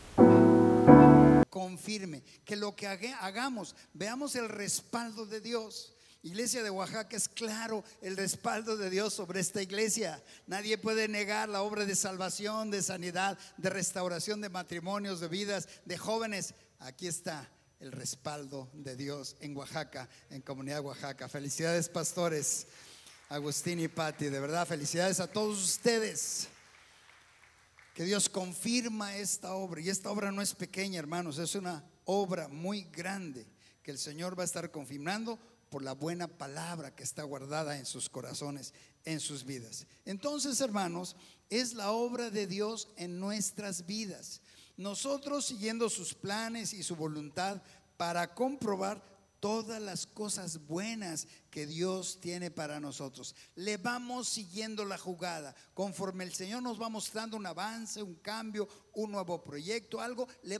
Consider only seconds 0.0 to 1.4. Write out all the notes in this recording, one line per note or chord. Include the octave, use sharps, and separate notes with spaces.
A2 F#3 B3 E4
D2 D3 B3 E4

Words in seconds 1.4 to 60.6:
Confirme que lo que hagamos, veamos el respaldo de Dios. Iglesia de Oaxaca es claro el respaldo de Dios sobre esta iglesia. Nadie puede negar la obra de salvación, de sanidad, de restauración de matrimonios, de vidas, de jóvenes. Aquí está el respaldo de Dios en Oaxaca, en Comunidad Oaxaca. Felicidades, pastores, Agustín y Patti. De verdad, felicidades a todos ustedes. Dios confirma esta obra. Y esta obra no es pequeña, hermanos, es una obra muy grande que el Señor va a estar confirmando por la buena palabra que está guardada en sus corazones, en sus vidas. Entonces, hermanos, es la obra de Dios en nuestras vidas. Nosotros siguiendo sus planes y su voluntad para comprobar todas las cosas buenas que Dios tiene para nosotros. Le vamos siguiendo la jugada. Conforme el Señor nos va mostrando un avance, un cambio, un nuevo proyecto, algo, le